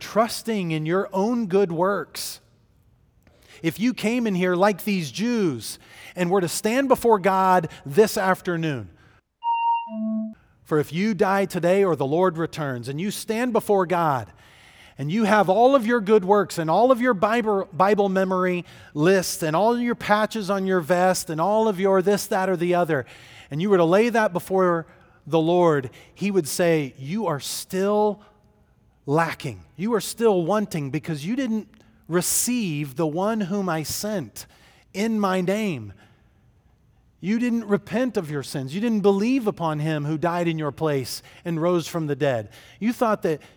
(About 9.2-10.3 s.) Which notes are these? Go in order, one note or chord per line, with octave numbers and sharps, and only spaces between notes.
A#5
A3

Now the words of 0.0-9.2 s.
trusting in your own good works, if you came in here like these Jews and were to stand before God this afternoon,